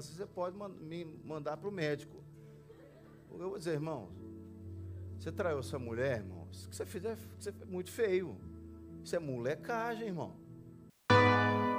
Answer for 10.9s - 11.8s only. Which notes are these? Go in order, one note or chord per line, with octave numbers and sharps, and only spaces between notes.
G#2 G#3 B3 B4 D5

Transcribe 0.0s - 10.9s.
assim, você pode me mandar para o médico. Eu vou dizer, irmão, você traiu essa mulher, irmão, isso que você fizer você é muito feio. Isso é molecagem, irmão.